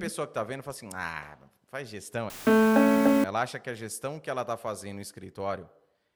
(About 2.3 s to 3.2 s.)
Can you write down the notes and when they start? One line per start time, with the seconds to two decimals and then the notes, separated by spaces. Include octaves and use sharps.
2.47 A3
2.76 C#4
3.05 C#4